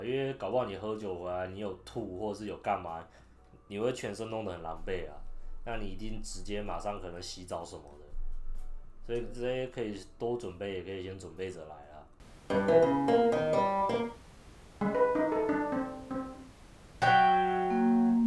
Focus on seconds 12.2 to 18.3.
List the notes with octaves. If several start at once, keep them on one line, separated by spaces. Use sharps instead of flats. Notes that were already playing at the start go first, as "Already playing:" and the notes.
G2
E3
C#3
A#3
D#3
G3
A#3
G#3
B4
D#4
A4
D4
C4
C4
F#3 E5 G5
A#3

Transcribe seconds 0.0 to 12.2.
因为搞不好你喝酒回来，你有吐或是有干嘛，你会全身弄得很狼狈啊。那你一定直接马上可能洗澡什么的，所以这些可以多准备，也可以先准备着来啊。